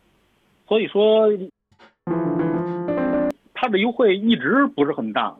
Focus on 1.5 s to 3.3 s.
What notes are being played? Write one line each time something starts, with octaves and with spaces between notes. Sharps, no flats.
F3
E3
D3
E3
F3
D4
C4
D4